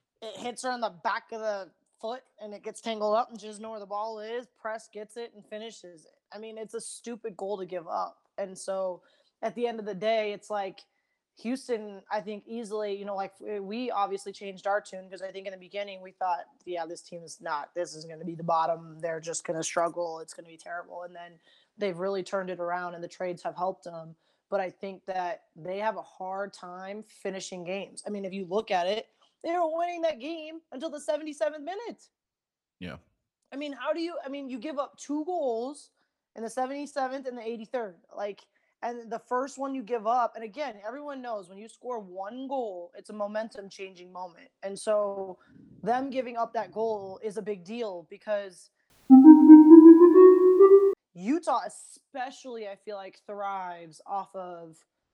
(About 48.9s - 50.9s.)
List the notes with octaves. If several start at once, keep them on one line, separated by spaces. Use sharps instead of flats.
C4
D#4
D#4
E4
E4
F4
F#4
G4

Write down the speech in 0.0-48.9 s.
it hits her on the back of the foot and it gets tangled up and doesn't know where the ball is. Press gets it and finishes it. I mean, it's a stupid goal to give up. And so at the end of the day, it's like Houston, I think easily, you know, like we obviously changed our tune because I think in the beginning we thought, yeah, this team is not, this is going to be the bottom. They're just going to struggle. It's going to be terrible. And then they've really turned it around and the trades have helped them. But I think that they have a hard time finishing games. I mean, if you look at it, they were winning that game until the 77th minute. Yeah. I mean, how do you, I mean, you give up two goals in the 77th and the 83rd. Like, and the first one you give up and again everyone knows when you score one goal it's a momentum changing moment and so them giving up that goal is a big deal because